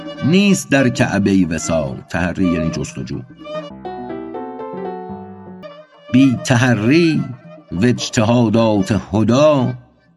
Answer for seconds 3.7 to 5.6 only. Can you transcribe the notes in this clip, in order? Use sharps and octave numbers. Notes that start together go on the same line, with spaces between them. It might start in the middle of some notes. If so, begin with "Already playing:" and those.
Already playing: C2
F#4
B2
E4 G4
C4 F#4 A4
A4 C5
F#3 G4
F#4 A4
G2
F#3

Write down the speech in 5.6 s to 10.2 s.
بی تحری و اجتهادات هدا